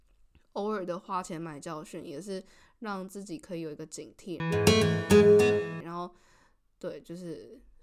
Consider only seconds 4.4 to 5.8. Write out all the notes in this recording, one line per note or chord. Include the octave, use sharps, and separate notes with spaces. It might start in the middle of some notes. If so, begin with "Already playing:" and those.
Already playing: E3
G#2
A3
E3
G#2 G#3
E3 B3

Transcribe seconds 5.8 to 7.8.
然后，对，就是